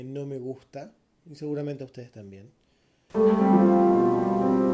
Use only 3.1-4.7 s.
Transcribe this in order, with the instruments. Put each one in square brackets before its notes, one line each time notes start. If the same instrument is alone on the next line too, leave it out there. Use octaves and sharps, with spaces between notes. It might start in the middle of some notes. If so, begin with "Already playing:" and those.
[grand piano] G3 [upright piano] A3
[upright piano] A3
[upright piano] G3 [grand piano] C4
[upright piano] F3
[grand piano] F4
B2
G3
C4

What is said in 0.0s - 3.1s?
no me gusta, y seguramente a ustedes también.